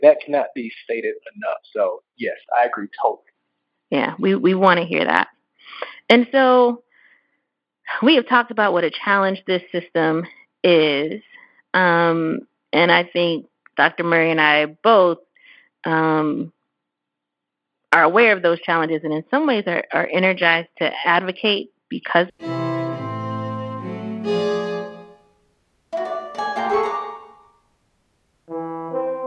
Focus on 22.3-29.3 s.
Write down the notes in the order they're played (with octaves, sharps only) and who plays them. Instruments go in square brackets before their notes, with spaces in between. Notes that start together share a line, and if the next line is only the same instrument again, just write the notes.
[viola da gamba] C3 E3 E4
A2 C4
F#3 A3
F3 G#4 D5
[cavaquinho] E4 F#4
D5
D5 G#5
F4 G4 G5 A#5
G#4 A4 B4 C#6
A#5 D6
[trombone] E3
C4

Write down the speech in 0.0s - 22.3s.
That cannot be stated enough. So, yes, I agree totally. Yeah, we, we want to hear that. And so, we have talked about what a challenge this system is. Um, and I think Dr. Murray and I both um, are aware of those challenges and in some ways are, are energized to advocate because